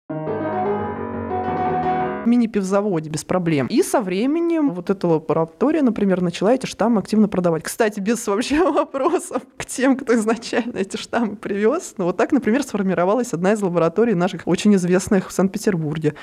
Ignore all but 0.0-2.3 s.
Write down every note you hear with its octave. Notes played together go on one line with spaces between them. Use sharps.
D#3
G#1 A3
D#4
G#2
F#4
G#1 G#4
F#1
F#1
F#1
F#1 F#4
F#4
E2
F#4
E2
F#4
C#2 F#4
C#2